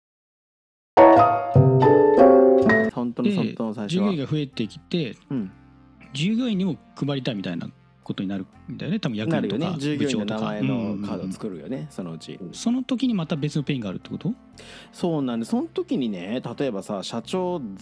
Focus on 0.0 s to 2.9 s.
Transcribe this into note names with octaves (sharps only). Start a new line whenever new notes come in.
E4 C#5 D#5 F#5 A5 A#5
F5 D#6
C3
D4 G#4 A4 B4 A5
C4 F#4 G4 C#5 F5 G5
A3 A#6